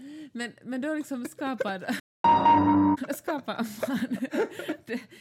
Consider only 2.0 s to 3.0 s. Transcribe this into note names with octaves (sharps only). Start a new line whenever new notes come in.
A1 A#5
G2 A#5
G2